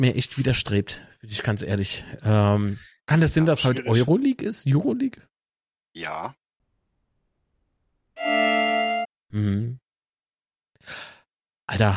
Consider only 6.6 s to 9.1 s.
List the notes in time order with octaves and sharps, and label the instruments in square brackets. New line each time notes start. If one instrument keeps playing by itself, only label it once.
[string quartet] A3 D4 E5 [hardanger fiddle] F5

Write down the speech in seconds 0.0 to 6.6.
mir echt widerstrebt, bin ich ganz ehrlich. Ähm, kann das Sinn, ja, dass halt Euroleague ist? Euroleague? Ja.